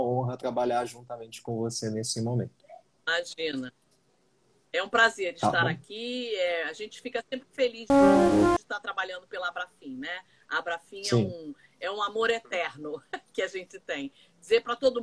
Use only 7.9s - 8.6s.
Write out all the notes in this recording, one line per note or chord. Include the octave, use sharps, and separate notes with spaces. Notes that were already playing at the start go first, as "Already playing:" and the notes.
Already playing: C#4
G3 G4
F4
G#2
F4